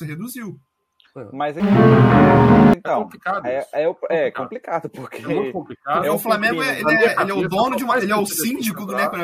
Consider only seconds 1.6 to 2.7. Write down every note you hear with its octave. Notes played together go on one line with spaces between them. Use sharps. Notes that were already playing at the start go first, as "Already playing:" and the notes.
Already playing: G3 G#3
C3 F3 A3
E1
D#2 D3 F#3
E1 A#3
D#2 D3 F#3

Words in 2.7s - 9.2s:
então, complicado é, isso. é, o- é complicado. porque. É muito complicado. Porque É o Flamengo é, ele, é, ele é o dono de uma. Ele é o síndico do né, é